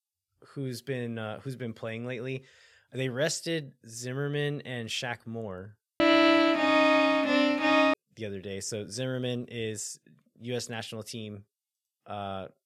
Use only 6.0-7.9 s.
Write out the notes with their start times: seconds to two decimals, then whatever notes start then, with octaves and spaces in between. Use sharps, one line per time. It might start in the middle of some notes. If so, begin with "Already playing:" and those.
Already playing: D4 E4
6.58 C#4 D#4
7.27 C4 D4
7.62 C#4 D#4